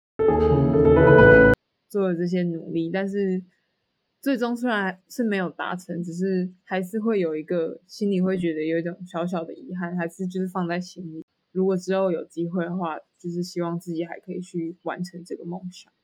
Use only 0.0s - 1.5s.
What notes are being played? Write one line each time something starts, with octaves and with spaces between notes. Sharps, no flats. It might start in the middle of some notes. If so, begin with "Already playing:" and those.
A4
D#2 G#4
C#3 E3
D#2 A4
A4
C#3 E3 B4
B4
A1 B4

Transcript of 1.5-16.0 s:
做了这些努力，但是。最终虽然是没有达成，只是还是会有一个心里会觉得有一种小小的遗憾，还是就是放在心里。如果之后有机会的话，就是希望自己还可以去完成这个梦想。